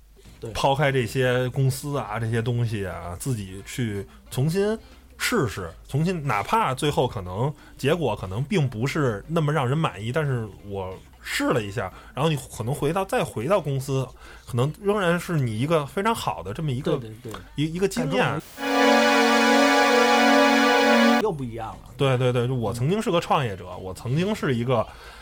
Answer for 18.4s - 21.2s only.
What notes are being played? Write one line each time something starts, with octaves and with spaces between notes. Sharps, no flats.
A#3 C#4 B4 D5 F#5 G#5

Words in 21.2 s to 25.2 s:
又不一样了。对对对，我曾经是个创业者，我曾经是一个